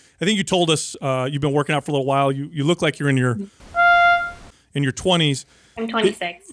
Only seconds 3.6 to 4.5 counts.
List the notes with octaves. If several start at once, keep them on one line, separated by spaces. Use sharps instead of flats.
F5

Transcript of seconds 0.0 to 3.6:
i think you told us uh you've been working out for a little while you you look like you're in your